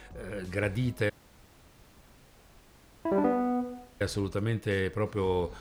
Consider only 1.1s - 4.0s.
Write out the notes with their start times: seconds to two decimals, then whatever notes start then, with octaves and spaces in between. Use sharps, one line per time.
3.05 E4
3.12 G3
3.18 D4
3.24 B3